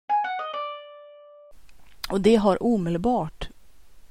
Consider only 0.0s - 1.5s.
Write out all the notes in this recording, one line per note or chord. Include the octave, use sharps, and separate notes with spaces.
G#5
F#5
D#5
D5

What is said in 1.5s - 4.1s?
Och det har omedelbart